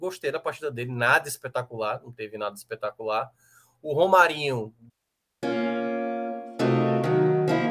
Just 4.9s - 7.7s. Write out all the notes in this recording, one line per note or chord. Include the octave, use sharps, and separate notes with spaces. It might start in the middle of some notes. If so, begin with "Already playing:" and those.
A#3 C#4 F4
C3 A3 D#4 F4 F#4 A#4
D#3 F#3
F3 A#3 E4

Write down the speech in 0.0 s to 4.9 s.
Gostei da partida dele, nada espetacular, não teve nada espetacular. O Romarinho,